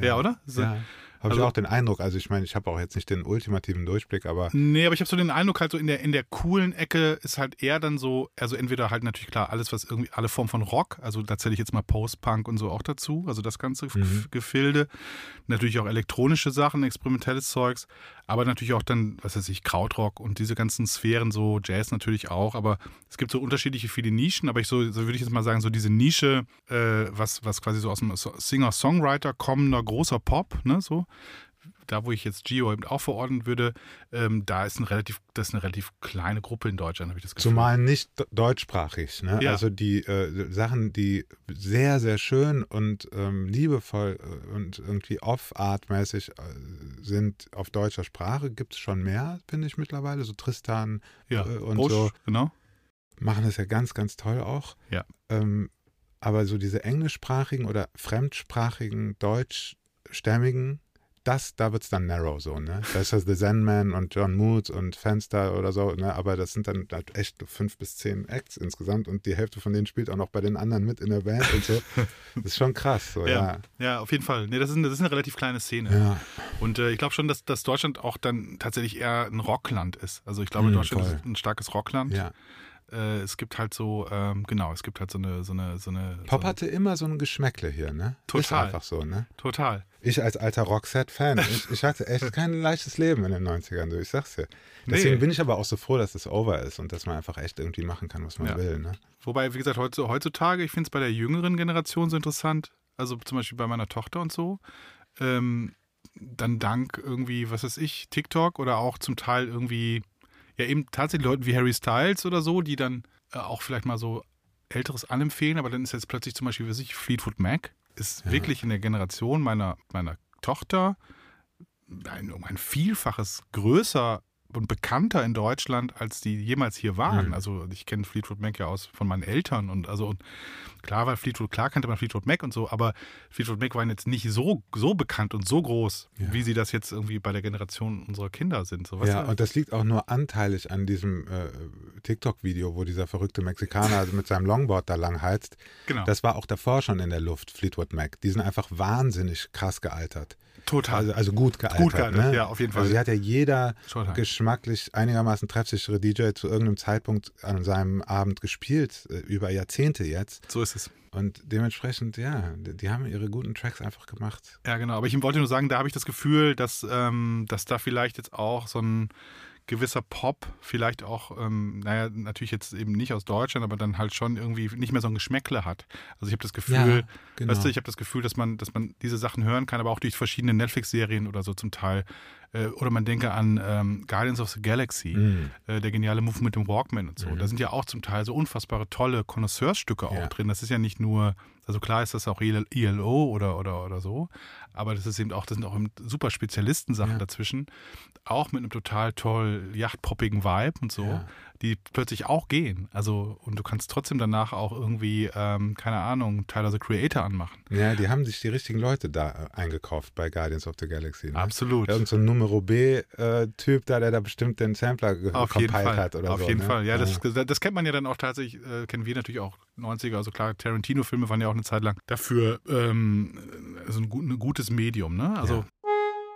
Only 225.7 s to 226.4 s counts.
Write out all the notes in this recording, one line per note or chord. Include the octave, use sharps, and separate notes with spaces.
G#4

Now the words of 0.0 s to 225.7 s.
Ja, oder? So- Ja. Habe Also- ich auch den Eindruck, also ich meine, ich habe auch jetzt nicht den ultimativen Durchblick, aber Nee, aber ich habe so den Eindruck, halt so in der, in der coolen Ecke ist halt eher dann so, also entweder halt natürlich klar alles, was irgendwie, alle Formen von Rock, also da zähle ich jetzt mal Post-Punk und so auch dazu, also das ganze F- Gefilde. Natürlich auch elektronische Sachen, experimentelles Zeugs, aber natürlich auch dann, was weiß ich, Krautrock und diese ganzen Sphären, so Jazz natürlich auch, aber es gibt so unterschiedliche viele Nischen, aber ich so, so würde ich jetzt mal sagen, so diese Nische, äh, was, was quasi so aus dem So- Singer-Songwriter kommender großer Pop, ne, so, da wo ich jetzt Gio eben auch verordnen würde, ähm, da ist ein relativ, das ist eine relativ kleine Gruppe in Deutschland, habe ich das Gefühl. zumal nicht de- deutschsprachig. Ne? Ja. Also die äh, Sachen, die sehr, sehr schön und ähm, liebevoll äh, und irgendwie off-art-mäßig äh, sind auf deutscher Sprache, gibt es schon mehr, finde ich mittlerweile. So Tristan ja, äh, und Busch, so genau. machen das ja ganz, ganz toll auch. Ja. Ähm, aber so diese englischsprachigen oder fremdsprachigen, deutschstämmigen, das, da wird's dann narrow so, ne? Da ist das The Zen Man und John Mood und Fenster oder so, ne? Aber das sind dann halt echt fünf bis zehn Acts insgesamt und die Hälfte von denen spielt auch noch bei den anderen mit in der Band und so. Das ist schon krass, so, Ja, ja. ja, auf jeden Fall. Nee, das ist, eine, das ist eine relativ kleine Szene. Ja, Und äh, ich glaube schon, dass, dass Deutschland auch dann tatsächlich eher ein Rockland ist. Also ich glaube, Mm, Deutschland voll. ist ein starkes Rockland. ja. Äh, es gibt halt so, ähm, genau, es gibt halt so eine, so eine, so eine. Pop so, hatte immer so ein Geschmäckle hier, ne? Ist Total. einfach so, ne? Total. Ich als alter Roxette-Fan, ich, ich hatte echt kein leichtes Leben in den 90ern, du, ich sag's dir. Deswegen Nee. bin ich aber auch so froh, dass es over ist und dass man einfach echt irgendwie machen kann, was man Ja. will. Ne? Wobei, wie gesagt, heutz- heutzutage, ich finde es bei der jüngeren Generation so interessant, also zum Beispiel bei meiner Tochter und so, ähm, dann dank irgendwie, was weiß ich, TikTok oder auch zum Teil irgendwie, ja eben tatsächlich Leuten wie Harry Styles oder so, die dann äh, auch vielleicht mal so Älteres anempfehlen, aber dann ist jetzt plötzlich zum Beispiel, was weiß ich, Fleetwood Mac, ist wirklich in der Generation meiner, meiner Tochter ein, um ein Vielfaches größer und bekannter in Deutschland, als die jemals hier waren. Mhm. Also ich kenne Fleetwood Mac ja aus von meinen Eltern und also und klar war Fleetwood, klar kannte man Fleetwood Mac und so, aber Fleetwood Mac waren jetzt nicht so, so bekannt und so groß, Ja. wie sie das jetzt irgendwie bei der Generation unserer Kinder sind. So, Ja, und das liegt auch nur anteilig an diesem äh, TikTok-Video, wo dieser verrückte Mexikaner also mit seinem Longboard da lang heizt. genau. Das war auch davor schon in der Luft, Fleetwood Mac. Die sind einfach wahnsinnig krass gealtert. Total. Also, also gut gealtert. Gut gealtert, ne? ja, auf jeden Fall. Also sie hat ja jeder Total. geschmacklich einigermaßen treffsichere DJ zu irgendeinem Zeitpunkt an seinem Abend gespielt, äh, über Jahrzehnte jetzt. so ist es. Und dementsprechend, ja, die, die haben ihre guten Tracks einfach gemacht. Ja, genau. Aber ich wollte nur sagen, da habe ich das Gefühl, dass, ähm, dass da vielleicht jetzt auch so ein gewisser Pop, vielleicht auch, ähm, naja, natürlich jetzt eben nicht aus Deutschland, aber dann halt schon irgendwie nicht mehr so ein Geschmäckle hat. Also ich habe das Gefühl, Ja, genau. weißt du, ich habe das Gefühl, dass man, dass man diese Sachen hören kann, aber auch durch verschiedene Netflix-Serien oder so zum Teil. Äh, oder man denke an ähm, Guardians of the Galaxy, Mhm. äh, der geniale Move mit dem Walkman und so. Da sind ja auch zum Teil so unfassbare tolle Connoisseursstücke auch Ja. drin. Das ist ja nicht nur Also klar ist das auch ILO oder, oder, oder so, aber das ist eben auch, das sind auch super Spezialisten-Sachen ja. dazwischen, auch mit einem total toll yachtpoppigen Vibe und so, ja. Die plötzlich auch gehen. Also, und du kannst trotzdem danach auch irgendwie, ähm, keine Ahnung, Tyler the Creator anmachen. Ja, die haben sich die richtigen Leute da äh, eingekauft bei Guardians of the Galaxy. Ne? Absolut. Irgend so ein Numero B-Typ äh, da, der da bestimmt den Sampler Fall. hat oder auf so. Auf jeden ne? Fall, ja, das, das kennt man ja dann auch tatsächlich, äh, kennen wir natürlich auch 90er, also klar, Tarantino-Filme waren ja auch eine Zeit lang dafür ähm, also ein, ein gutes Medium. Ne? Also ja.